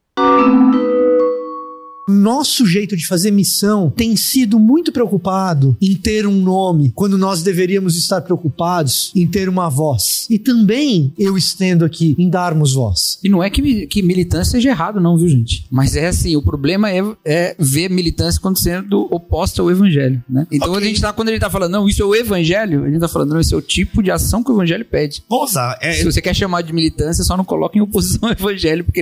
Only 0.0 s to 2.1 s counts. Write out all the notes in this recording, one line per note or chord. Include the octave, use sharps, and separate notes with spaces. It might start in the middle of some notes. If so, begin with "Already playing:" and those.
C#4 F#4 B4 F#5 A#5 D6
A3 B3 C4 E6
D#4 B4
C#6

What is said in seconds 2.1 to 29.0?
nosso jeito de fazer missão tem sido muito preocupado em ter um nome, quando nós deveríamos estar preocupados em ter uma voz. E também eu estendo aqui em darmos voz. E não é que, que militância seja errado, não, viu, gente? Mas é assim, o problema é, é ver militância quando sendo oposta ao evangelho, né? Então Ok. a gente tá, quando ele tá falando, não, isso é o evangelho, a gente tá falando, não, isso é o tipo de ação que o evangelho pede. Usar. É, Se você quer chamar de militância, só não coloca em oposição ao evangelho, porque